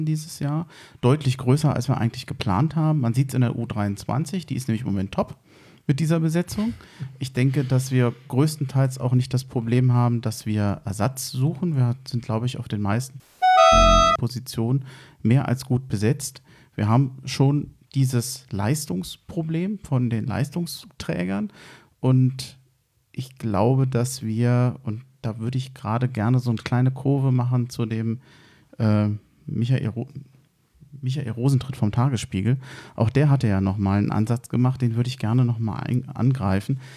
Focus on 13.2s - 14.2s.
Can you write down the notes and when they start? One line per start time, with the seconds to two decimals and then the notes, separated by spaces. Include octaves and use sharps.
13.42 F#5
13.57 E5 D#6
13.72 F1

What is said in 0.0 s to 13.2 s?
dieses Jahr. Deutlich größer, als wir eigentlich geplant haben. Man sieht es in der U23, die ist nämlich im Moment top mit dieser Besetzung. Ich denke, dass wir größtenteils auch nicht das Problem haben, dass wir Ersatz suchen. Wir sind, glaube ich, auf den meisten